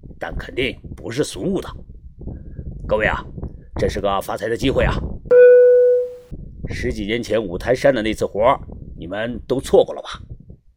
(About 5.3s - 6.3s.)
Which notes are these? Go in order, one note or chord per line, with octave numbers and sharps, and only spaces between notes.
B4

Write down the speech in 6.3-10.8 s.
十几年前五台山的那次活，你们都错过了吧？”